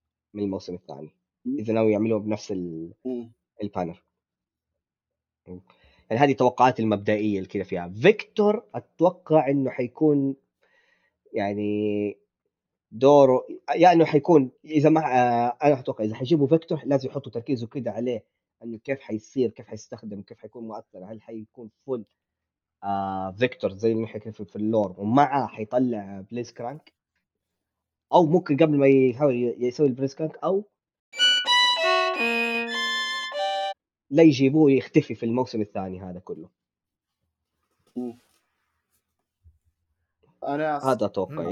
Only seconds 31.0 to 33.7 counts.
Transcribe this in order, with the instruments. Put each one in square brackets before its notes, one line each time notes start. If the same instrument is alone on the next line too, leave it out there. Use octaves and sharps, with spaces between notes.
[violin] F#6 D7
B5 B6
F#4 E5
A#3 D#7
C6 A6
D5 G5